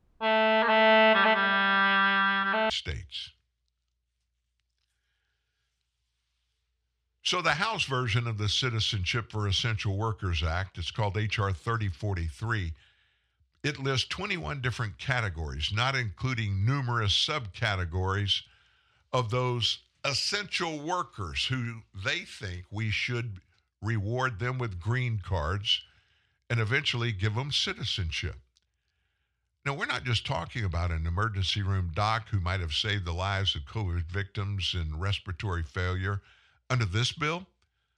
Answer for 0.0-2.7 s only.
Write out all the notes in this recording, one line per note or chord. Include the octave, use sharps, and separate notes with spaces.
A3
A#3
A3
G3
A3
G3
G3
A3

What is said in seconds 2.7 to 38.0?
States. So, the House version of the Citizenship for Essential Workers Act, it's called H.R. 3043, it lists 21 different categories, not including numerous subcategories of those essential workers who they think we should reward them with green cards and eventually give them citizenship. Now, we're not just talking about an emergency room doc who might have saved the lives of COVID victims and respiratory failure under this bill.